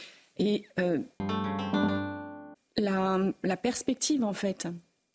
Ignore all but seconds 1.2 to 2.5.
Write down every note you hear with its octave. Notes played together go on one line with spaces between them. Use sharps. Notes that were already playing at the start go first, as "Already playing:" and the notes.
Already playing: G2 F3 C4
A3
C#3
C4
G2 D4
G2
D4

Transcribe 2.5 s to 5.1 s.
la, perspective, en fait,